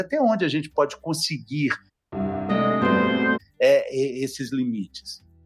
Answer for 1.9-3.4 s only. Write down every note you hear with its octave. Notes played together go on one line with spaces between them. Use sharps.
C2 G2
C3 G#3 A3 D4 D#5
B2 G3 B3 C4 C5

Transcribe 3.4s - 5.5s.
é, esses limites?